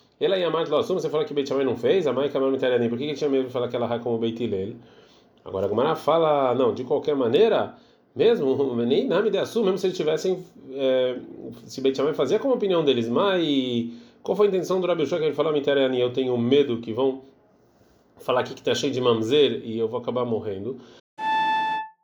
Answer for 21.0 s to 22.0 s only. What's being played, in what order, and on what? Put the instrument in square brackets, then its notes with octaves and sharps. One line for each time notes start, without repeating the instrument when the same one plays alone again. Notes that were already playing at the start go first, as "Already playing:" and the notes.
[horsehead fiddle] A5